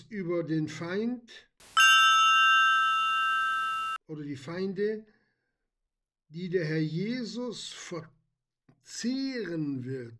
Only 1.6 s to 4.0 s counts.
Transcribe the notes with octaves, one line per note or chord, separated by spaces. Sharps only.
E6 G6 F7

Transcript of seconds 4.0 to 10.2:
oder die Feinde, die der Herr Jesus verzehren wird